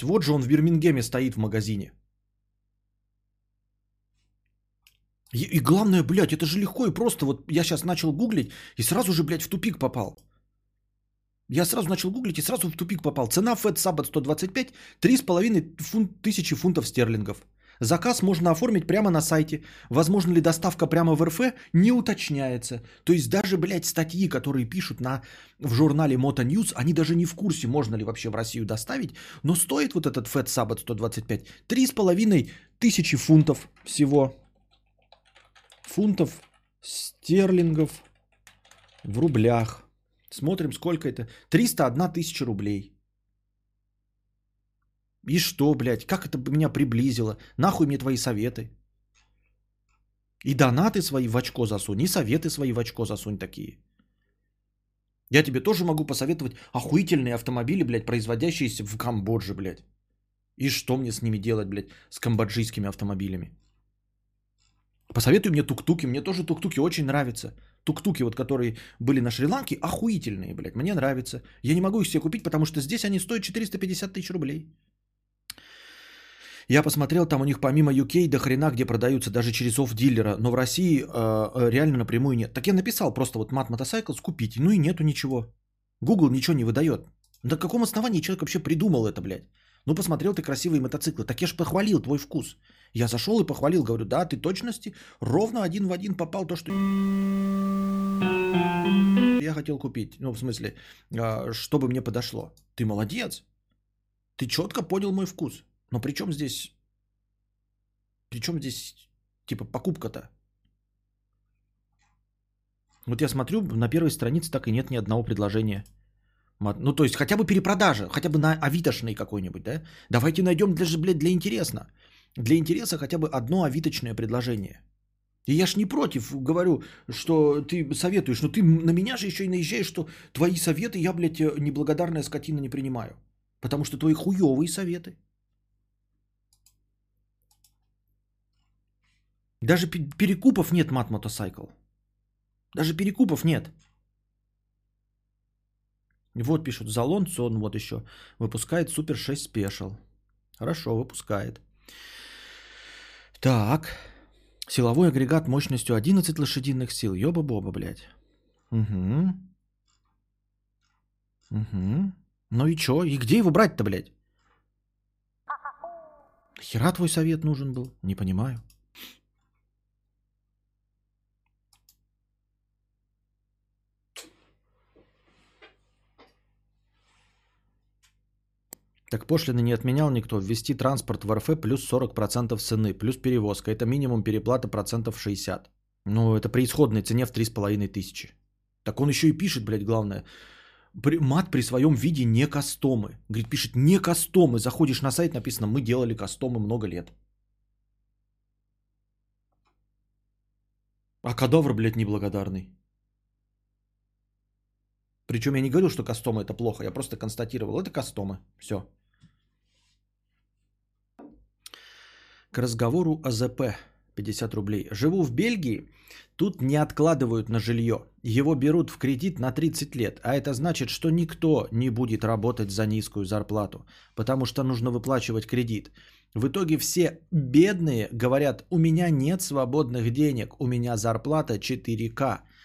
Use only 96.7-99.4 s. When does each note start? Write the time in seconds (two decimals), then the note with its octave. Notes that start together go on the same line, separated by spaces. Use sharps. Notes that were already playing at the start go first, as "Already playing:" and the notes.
Already playing: G3
98.22 F#3
98.54 F3
98.85 G3
99.17 B3